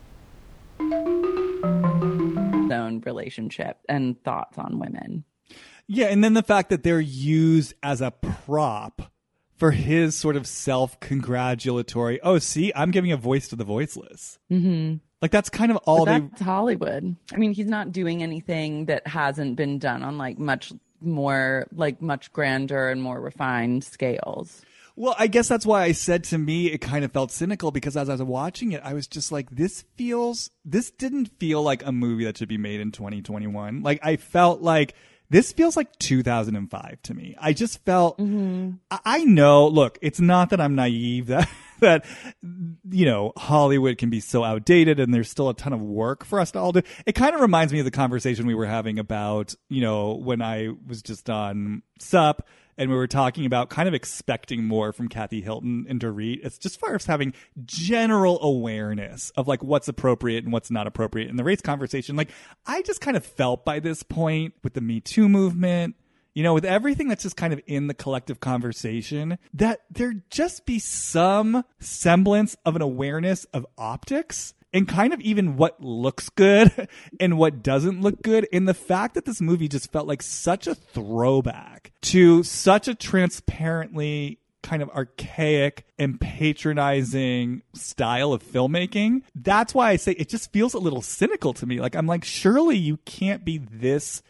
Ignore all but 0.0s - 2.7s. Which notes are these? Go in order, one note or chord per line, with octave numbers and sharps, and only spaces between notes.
D#4
E5
F4
F#4
F#4
F3
E3
F#4
E4
G3
D#4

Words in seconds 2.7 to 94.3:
own relationship and thoughts on women. Yeah and then the fact that they're used as a prop for his sort of self-congratulatory oh see i'm giving a voice to the voiceless. Mm-hmm like that's kind of all but that's Hollywood. I mean, he's not doing anything that hasn't been done on like much more like much grander and more refined scales. Well, I guess that's why I said to me it kind of felt cynical because as I was watching it, I was just like, this feels, this didn't feel like a movie that should be made in 2021. Like I felt like this feels like 2005 to me. I just felt, mm-hmm. I, I know, look, it's not that I'm naive that that you know Hollywood can be so outdated and there's still a ton of work for us to all do. It kind of reminds me of the conversation we were having about you know when I was just on Sup and we were talking about kind of expecting more from Kathy Hilton and Dorit. It's just far as having general awareness of like what's appropriate and what's not appropriate in the race conversation. Like I just kind of felt by this point with the Me Too movement you know, with everything that's just kind of in the collective conversation, that there just be some semblance of an awareness of optics and kind of even what looks good and what doesn't look good. And the fact that this movie just felt like such a throwback to such a transparently kind of archaic and patronizing style of filmmaking. That's why I say it just feels a little cynical to me. Like, I'm like, surely you can't be this